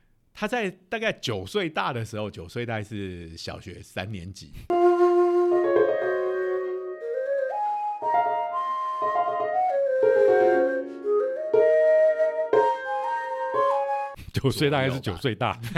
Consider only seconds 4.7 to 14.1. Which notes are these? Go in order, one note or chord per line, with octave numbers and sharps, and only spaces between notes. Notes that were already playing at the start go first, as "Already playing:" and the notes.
Already playing: F4 F5
D#5
C#5
C5
D#5
F#4 D#5
A#4
C5
C#5
C5
G#5
D#5 A#5
F5
D#5
C6
D#5
F5
D#5
D#5
F#5
C#5
C5
A#4
G#4
F#4
F4
C#4
G#4
C5
D#5
A#4 D#5
C5 A#5
G#5
A#5
A#5
C#5 C6
G#5
G#5